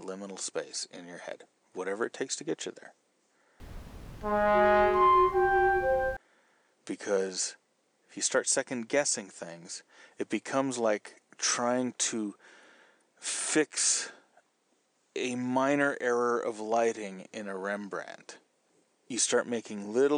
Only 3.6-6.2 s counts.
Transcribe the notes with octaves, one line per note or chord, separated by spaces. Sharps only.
G#3
F#4
C6
G5
C5 G5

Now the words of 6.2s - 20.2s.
Because if you start second guessing things, it becomes like trying to fix a minor error of lighting in a Rembrandt. You start making little